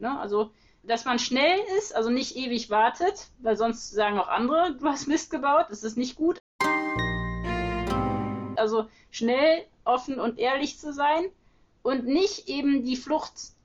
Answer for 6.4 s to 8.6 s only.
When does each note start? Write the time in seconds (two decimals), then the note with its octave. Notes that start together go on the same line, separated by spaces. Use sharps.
6.61 D#4 G4 C6
6.96 A#1 A#6
7.44 A2 A#3 F4
7.87 G#2 B2 G3 C4